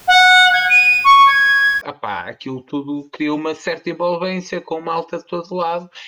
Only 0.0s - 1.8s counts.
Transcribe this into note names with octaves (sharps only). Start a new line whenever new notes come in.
F#5
G#6
D#7
C#6
G#6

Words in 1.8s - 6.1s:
Ah pá, aquilo tudo criou uma certa envolvência com malta de todo lado